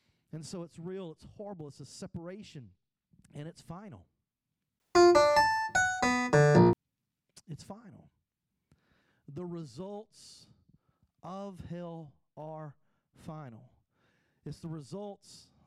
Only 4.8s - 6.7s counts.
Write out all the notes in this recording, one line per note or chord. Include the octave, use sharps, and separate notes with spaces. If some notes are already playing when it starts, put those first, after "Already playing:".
F4
D4
A5
F#5
B3
D3
A#1